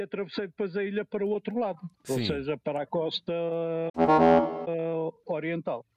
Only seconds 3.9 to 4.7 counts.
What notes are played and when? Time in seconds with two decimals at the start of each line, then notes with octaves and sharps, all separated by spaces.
3.97 E2
4.07 D#3
4.18 E2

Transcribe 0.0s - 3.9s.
atravessei depois a ilha para o outro lado, Sim. ou seja, para a costa